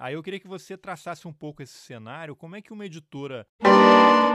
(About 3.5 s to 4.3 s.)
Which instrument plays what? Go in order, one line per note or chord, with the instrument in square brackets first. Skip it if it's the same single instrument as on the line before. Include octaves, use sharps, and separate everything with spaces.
[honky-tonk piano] G3 [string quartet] A#3 D4 D#4 [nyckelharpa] B4 D5 [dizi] C6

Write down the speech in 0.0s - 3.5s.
Aí eu queria que você traçasse um pouco esse cenário, como é que uma editora